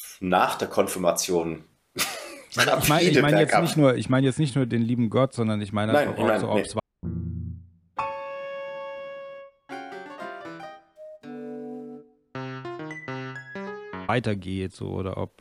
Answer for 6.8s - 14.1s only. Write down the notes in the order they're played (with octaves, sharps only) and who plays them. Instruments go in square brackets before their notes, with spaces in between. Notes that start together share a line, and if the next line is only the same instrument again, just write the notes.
[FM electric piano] F2 A#2 E3
[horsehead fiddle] C#5 [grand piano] A5 C#6 D#7
[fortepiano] C#4 F4 F#4 F5 G5
F#3 G4
D4 C#5
G3 E4 F4 C5 D#5
E3 D5
D#5 G5
[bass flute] D#5
[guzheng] D3 [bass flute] B3
[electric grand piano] C3
F4
D#3
B6
C3
G#6
G3
G#4
F#2